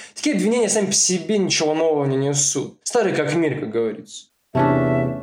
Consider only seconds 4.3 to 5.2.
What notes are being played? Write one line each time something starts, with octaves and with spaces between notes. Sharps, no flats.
E2 C3 A3 C#4 D4 E5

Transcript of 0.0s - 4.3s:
такие обвинения сами по себе ничего нового не несут. Старый как мир, как говорится.